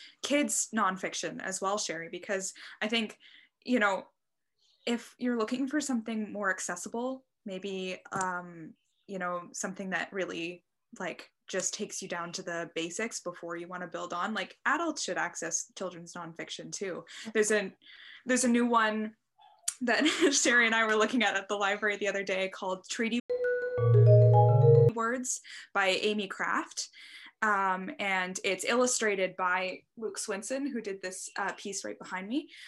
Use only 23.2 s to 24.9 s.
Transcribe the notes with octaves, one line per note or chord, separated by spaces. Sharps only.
B4
F#6
B4
A#2
G#4
D#5
B4
G#5
C#3
A#4
B4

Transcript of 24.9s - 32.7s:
Words by Aimée Craft. Um, and it's illustrated by Luke Swinson, who did this uh, piece right behind me.